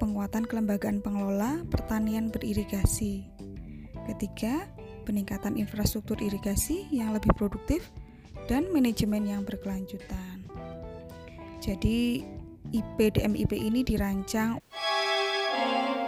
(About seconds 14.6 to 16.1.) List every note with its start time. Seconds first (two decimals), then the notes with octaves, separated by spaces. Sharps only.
14.74 G4 E5 G#5 C#6 D6 G#6
15.49 A#3 C4 C#4 F5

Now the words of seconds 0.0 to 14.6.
penguatan kelembagaan pengelola pertanian beririgasi. Ketiga peningkatan infrastruktur irigasi yang lebih produktif dan manajemen yang berkelanjutan. Jadi IPDMIP ini dirancang